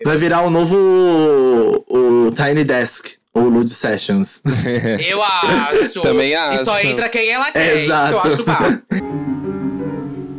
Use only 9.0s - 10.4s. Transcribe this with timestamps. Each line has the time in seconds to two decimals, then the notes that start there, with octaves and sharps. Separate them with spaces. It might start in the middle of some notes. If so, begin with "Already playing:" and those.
Already playing: F#2 G#4
9.10 D3
9.27 F#2
9.44 G3
9.61 F#2
9.79 D3 B4
9.87 A#4
9.96 C#3 A4
10.14 F#3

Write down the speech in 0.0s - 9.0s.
Vai virar o novo o Tiny Desk, ou Lud Sessions. Eu acho. Também E só acho. entra quem ela quer. É, isso que eu exato. acho.